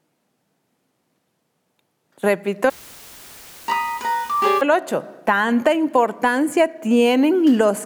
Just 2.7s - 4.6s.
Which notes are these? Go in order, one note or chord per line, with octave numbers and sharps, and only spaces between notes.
A#5 B5 D#6
B4 A#5
D6
G4 G#4 C#5 D5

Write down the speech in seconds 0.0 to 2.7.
Repito